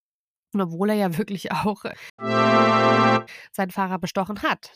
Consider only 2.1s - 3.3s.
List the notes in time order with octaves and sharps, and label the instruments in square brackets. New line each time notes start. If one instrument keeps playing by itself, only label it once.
[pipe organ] A#2 A3 C4 G4 E5